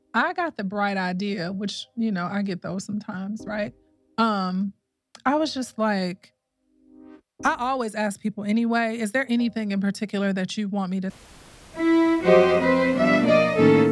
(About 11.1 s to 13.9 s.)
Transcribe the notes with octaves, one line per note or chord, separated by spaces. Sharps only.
E4
F2 F#3 F#4 G4 C5 D#5
C4 B4 C5
B2 F3 G3 D4 E5
A#3 D5 D#5
A2 D#3 A#3 C#4 A4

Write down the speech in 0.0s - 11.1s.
I got the bright idea, which, you know, I get those sometimes, right? Um, I was just like, I always ask people anyway, is there anything in particular that you want me to